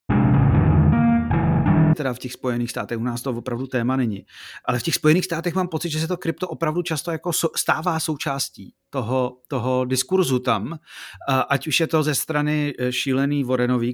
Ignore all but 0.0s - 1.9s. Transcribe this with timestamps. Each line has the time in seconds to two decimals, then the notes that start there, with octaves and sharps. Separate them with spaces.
0.10 A#1 C3 G#3 D4
0.33 A1 C#3
0.50 E2 G#2 D3 D#3
0.92 A#3
1.30 F#1 E3
1.66 D#3 G3 D4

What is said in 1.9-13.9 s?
teda v těch Spojených státech, u nás to opravdu téma není, ale v těch Spojených státech mám pocit, že se to krypto opravdu často jako stává součástí toho, toho diskurzu tam, ať už je to ze strany eh, šílený Warrenový,